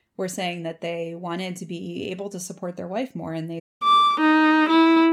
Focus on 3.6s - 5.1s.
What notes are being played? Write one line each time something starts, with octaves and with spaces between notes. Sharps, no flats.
D6
D#4
E4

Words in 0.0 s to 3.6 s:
were saying that they wanted to be able to support their wife more and they